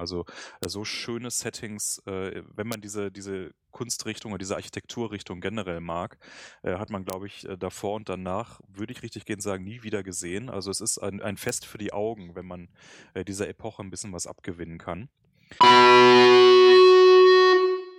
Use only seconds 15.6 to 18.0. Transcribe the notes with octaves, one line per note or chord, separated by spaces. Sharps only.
F#4 B5